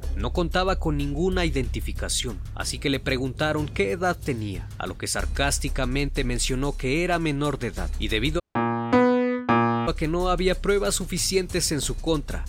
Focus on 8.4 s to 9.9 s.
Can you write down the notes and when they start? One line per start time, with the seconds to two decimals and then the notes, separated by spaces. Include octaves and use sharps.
8.55 A#2
8.93 B3
9.49 A#2